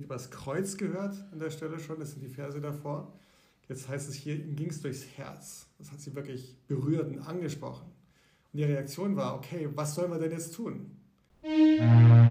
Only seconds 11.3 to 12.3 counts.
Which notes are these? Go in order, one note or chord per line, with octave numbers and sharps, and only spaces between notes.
D#4
A#2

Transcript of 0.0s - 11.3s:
über das Kreuz gehört an der Stelle schon. Das sind die Verse davor. Jetzt heißt es hier, ihm ging es durchs Herz. Das hat sie wirklich berührt und angesprochen. Und die Reaktion war, okay, was sollen wir denn jetzt tun?